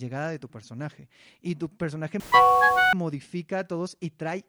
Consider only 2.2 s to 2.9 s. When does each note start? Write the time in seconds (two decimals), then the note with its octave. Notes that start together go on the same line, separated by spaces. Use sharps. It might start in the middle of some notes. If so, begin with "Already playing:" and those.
2.33 B4 F#5 B5 C#6
2.62 G#5
2.77 F#5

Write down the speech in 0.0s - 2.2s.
llegada de tu personaje. Y tu personaje